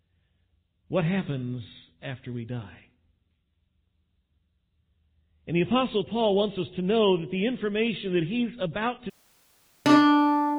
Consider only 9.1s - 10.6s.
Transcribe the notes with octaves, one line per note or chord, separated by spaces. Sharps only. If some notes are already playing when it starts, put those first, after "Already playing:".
D4